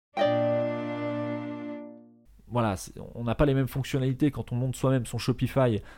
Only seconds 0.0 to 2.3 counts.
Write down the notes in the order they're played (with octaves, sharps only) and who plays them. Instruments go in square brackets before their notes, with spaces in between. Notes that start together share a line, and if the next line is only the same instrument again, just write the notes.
[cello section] A#2 D4 [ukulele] D5 D#5 G5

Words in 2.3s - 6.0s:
voilà, on n'a pas les mêmes fonctionnalités quand on monte soi-même son Shopify